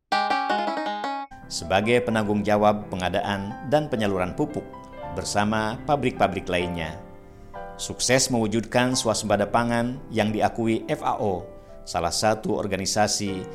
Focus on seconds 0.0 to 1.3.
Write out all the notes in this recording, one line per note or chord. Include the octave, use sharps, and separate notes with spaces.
G#3 G4
C#4 G4
G#3 F#4
F4
C#4 E4
D#4
G#3
C#4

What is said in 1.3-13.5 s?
sebagai penanggung jawab pengadaan dan penyaluran pupuk bersama pabrik-pabrik lainnya. Sukses mewujudkan swasembada pangan yang diakui FAO, salah satu organisasi